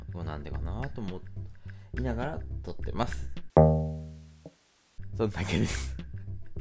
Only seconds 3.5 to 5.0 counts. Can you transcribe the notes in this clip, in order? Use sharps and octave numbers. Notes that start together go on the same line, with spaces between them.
D#2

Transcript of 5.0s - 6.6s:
そんだけです。